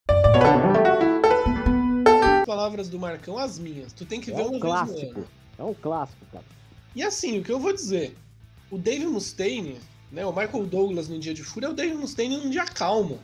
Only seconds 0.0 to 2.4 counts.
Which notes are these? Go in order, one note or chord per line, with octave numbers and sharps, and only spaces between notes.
F#2 D5
A2 D5
B2 C#5
B4
D3 A4
B2
G3
A3 G4
F#4
E4
A4
B4
B3
G3
B3
A4
D4 G4